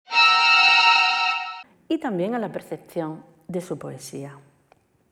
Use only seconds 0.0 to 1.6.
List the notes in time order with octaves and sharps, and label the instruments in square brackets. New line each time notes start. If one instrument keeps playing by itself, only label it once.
[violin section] F#5 G5 A#5 E6 F6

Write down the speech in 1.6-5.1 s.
y también a la percepción de su poesía.